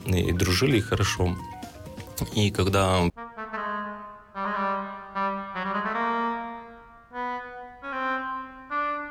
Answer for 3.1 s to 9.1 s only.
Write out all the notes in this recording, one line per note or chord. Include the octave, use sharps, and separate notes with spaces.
A#3
A3
A3
G#3
G3
G#3
G3
G3
F#3
G3
G#3
A3
A#3
B3
C#4
C4
D4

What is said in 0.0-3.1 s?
и дружили хорошо. И когда